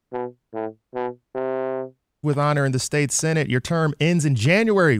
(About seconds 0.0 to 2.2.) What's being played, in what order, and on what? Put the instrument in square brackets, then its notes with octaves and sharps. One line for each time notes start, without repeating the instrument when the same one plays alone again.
[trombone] B2
A2
B2
C3